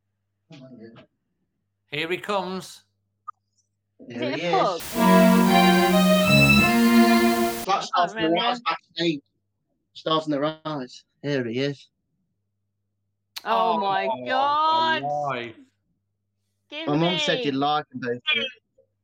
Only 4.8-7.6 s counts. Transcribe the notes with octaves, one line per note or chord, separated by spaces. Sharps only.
F#3 A#3 E4
F#3 F4 G5
D#5
C#2 E6
A#3 F4